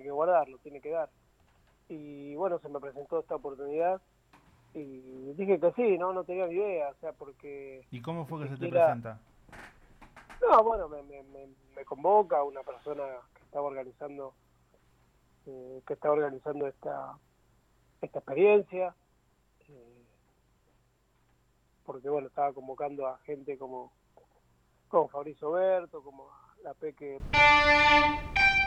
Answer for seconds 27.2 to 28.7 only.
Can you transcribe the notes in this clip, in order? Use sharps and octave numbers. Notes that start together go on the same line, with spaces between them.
D4
G5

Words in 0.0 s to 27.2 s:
que guardar, lo tiene que dar. Y bueno, se me presentó esta oportunidad y dije que sí, ¿no? No tenía ni idea, o sea, porque ¿Y cómo fue que se te presenta? No, bueno, me, me, me, convoca una persona que estaba organizando eh, que estaba organizando esta esta experiencia eh, porque bueno estaba convocando a gente como como Fabricio Berto, como la Peque